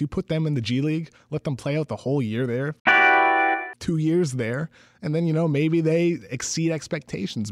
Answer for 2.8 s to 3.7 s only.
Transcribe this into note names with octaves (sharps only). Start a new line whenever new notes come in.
E4 F#4 G4 B4 D5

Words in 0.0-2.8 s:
You put them in the G League, let them play out the whole year there,